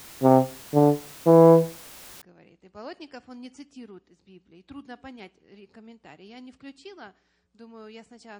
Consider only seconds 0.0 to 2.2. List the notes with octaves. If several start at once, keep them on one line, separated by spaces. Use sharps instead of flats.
C3
D3
E3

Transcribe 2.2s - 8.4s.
говорит. И Болотников, он не цитирует из Библии. Трудно понять комментарий. Я не включила, думаю, я сначала